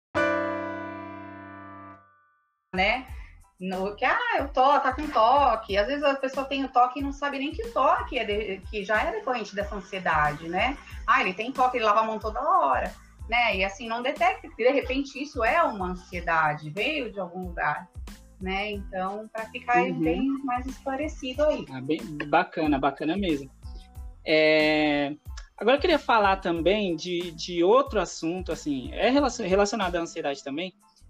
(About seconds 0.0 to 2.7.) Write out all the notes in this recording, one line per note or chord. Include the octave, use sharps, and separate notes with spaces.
G2 E4 C5 D5 F#6 D7